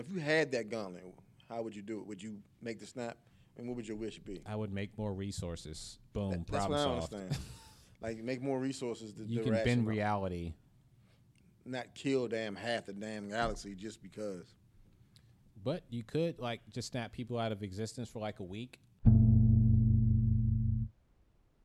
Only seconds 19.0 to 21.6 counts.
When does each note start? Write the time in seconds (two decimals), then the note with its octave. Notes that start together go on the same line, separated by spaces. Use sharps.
19.05 F1 F#2 A#2 A3